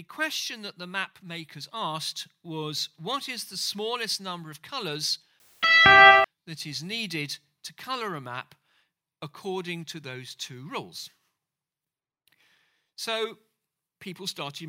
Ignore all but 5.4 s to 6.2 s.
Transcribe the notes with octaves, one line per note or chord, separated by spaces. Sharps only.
E5
G4